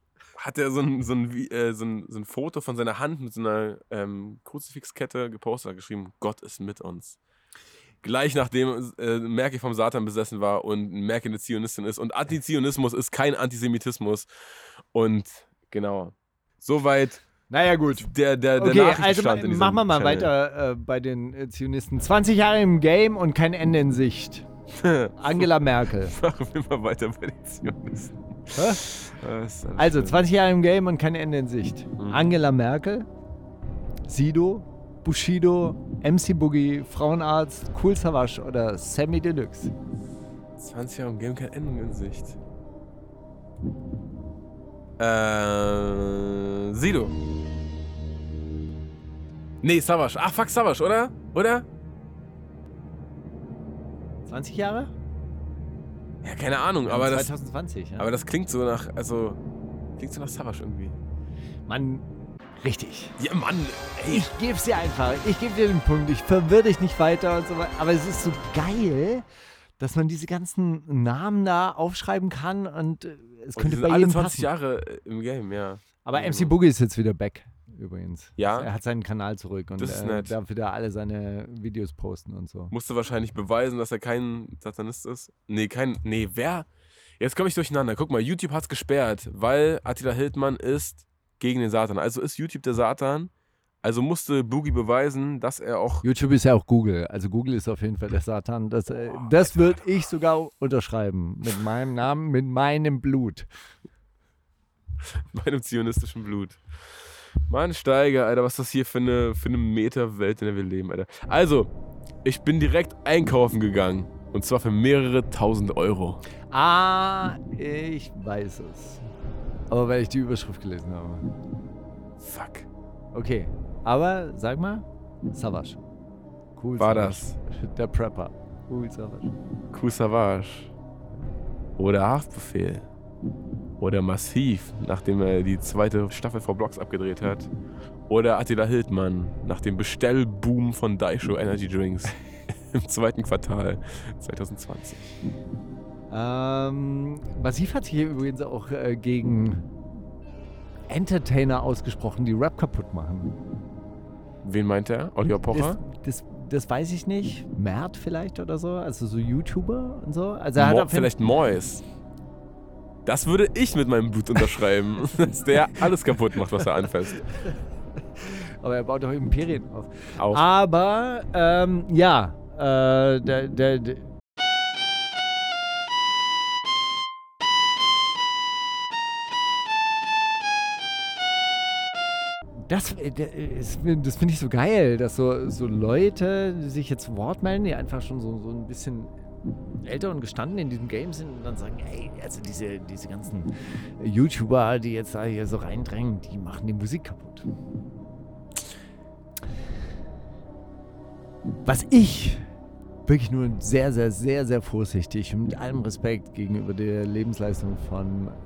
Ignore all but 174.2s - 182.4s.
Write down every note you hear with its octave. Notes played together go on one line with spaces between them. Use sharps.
F#5
G5
F#5
F5
B5
C6
B5
C6
B5
A#5
B5
A5
A5
G#5
G5
F#5
F5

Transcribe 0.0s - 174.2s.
hat er so ein, so ein, äh, so ein, so ein Foto von seiner Hand mit so einer ähm, Kruzifixkette gepostet, hat geschrieben, Gott ist mit uns. Gleich nachdem äh, Merkel vom Satan besessen war und Merkel eine Zionistin ist. Und Antizionismus ist kein Antisemitismus. Und genau. Soweit Naja, gut. der, der, der Okay, also machen wir mal Channel. weiter äh, bei den äh, Zionisten. 20 Jahre im Game und kein Ende in Sicht. Angela Merkel. Machen wir mal weiter bei den Zionisten. Also schön. 20 Jahre im Game und kein Ende in Sicht. Mhm. Angela Merkel, Sido, Bushido, MC Boogie, Frauenarzt, Cool Savage oder Sammy Deluxe. 20 Jahre im Game keine Endung in Sicht. Äh, Sido. Nee, Savage. Ach, fuck Savage, oder? Oder? 20 Jahre? Ja, keine Ahnung, aber das, 2020, ja. aber das klingt so nach, also, klingt so nach Savage irgendwie. Mann, richtig. Ja, Mann, ey. Ich geb's dir einfach. Ich gebe dir den Punkt. Ich verwirr dich nicht weiter und so weiter. Aber es ist so geil, dass man diese ganzen Namen da aufschreiben kann und äh, es könnte bei sind alle jedem 20 passen. Jahre äh, im Game, ja. Aber Also, MC Boogie ist jetzt wieder back, übrigens. Ja? Also er hat seinen Kanal zurück und Das ist äh, nett. darf wieder alle seine Videos posten und so. Musste wahrscheinlich beweisen, dass er kein Satanist ist. Nee, kein. Nee, wer? Jetzt komme ich durcheinander. Guck mal, YouTube hat's gesperrt, weil Attila Hildmann ist gegen den Satan. Also ist YouTube der Satan. Also musste Boogie beweisen, dass er auch YouTube ist ja auch Google. Also Google ist auf jeden Fall der Satan. Das, äh, das würde ich sogar unterschreiben. Mit meinem Namen, mit meinem Blut. meinem zionistischen Blut. Mann, Steiger, Alter, was ist das hier für eine, für eine Meta-Welt, in der wir leben, Alter. Also, ich bin direkt einkaufen gegangen. Und zwar für mehrere tausend Euro. Ah, ich weiß es. Aber weil ich die Überschrift gelesen habe. Fuck. Okay, aber sag mal, Savage. Cool War Savage. Der Prepper. Cool Savage. Coup Savage. Oder Haftbefehl. Oder Massiv, nachdem er die zweite Staffel vor Blocks abgedreht hat. Oder Attila Hildmann, nach dem Bestellboom von Daisho Energy Drinks im zweiten Quartal 2020. Ähm, Massiv hat sich hier übrigens auch äh, gegen Entertainer ausgesprochen, die Rap kaputt machen. Wen meint er? Oliver Pocher? Das, das, das weiß ich nicht. Mert vielleicht oder so? Also so YouTuber und so? Also er hat Mo vielleicht Mois. Das würde ich mit meinem Blut unterschreiben, dass der alles kaputt macht, was er anfasst. Aber er baut doch Imperien auf. Auch. Aber ähm, ja, äh, der, der, der,